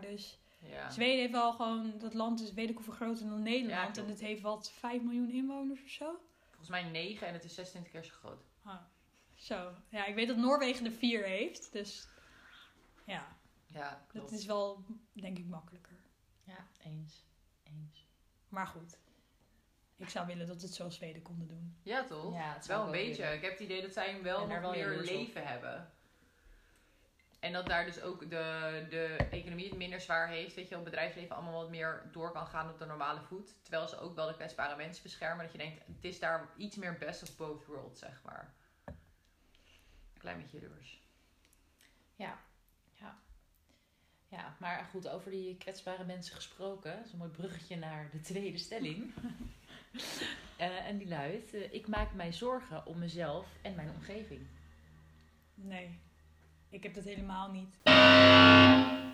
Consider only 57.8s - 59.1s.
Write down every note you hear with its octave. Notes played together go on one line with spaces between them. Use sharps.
C4 D#5